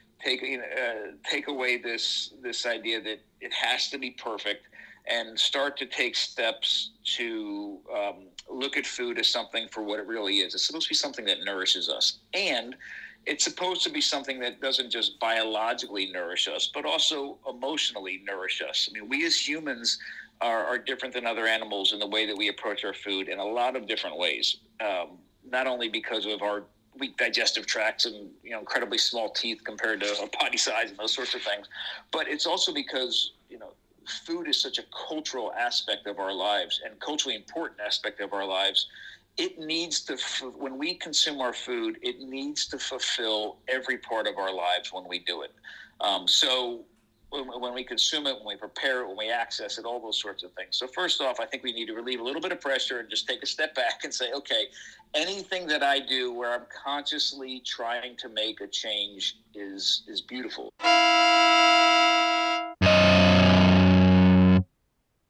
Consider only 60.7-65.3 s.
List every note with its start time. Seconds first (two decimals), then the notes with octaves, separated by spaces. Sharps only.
60.83 E4 F5
62.82 F#2 D#5